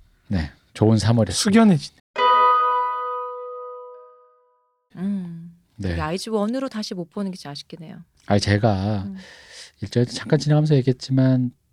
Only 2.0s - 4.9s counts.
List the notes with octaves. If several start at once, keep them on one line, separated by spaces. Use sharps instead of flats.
B4 D#5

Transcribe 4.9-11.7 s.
음. 네. 이 아이즈 원으로 다시 못 보는 게좀 아쉽긴 해요. 아니 제가 음. 일전에 잠깐 지나가면서 얘기했지만